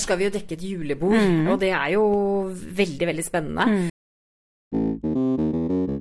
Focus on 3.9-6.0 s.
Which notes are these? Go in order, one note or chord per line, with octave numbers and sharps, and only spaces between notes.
A1
D#2
C3
D#2
E2
F#2
C#2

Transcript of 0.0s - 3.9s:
skal vi jo dekke et julebord, og det er jo veldig, veldig spennende.